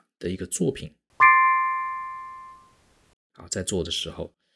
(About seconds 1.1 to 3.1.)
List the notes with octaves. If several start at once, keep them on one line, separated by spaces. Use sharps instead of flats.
C6 D6 A6 C7 D7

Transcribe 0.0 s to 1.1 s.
的一个作品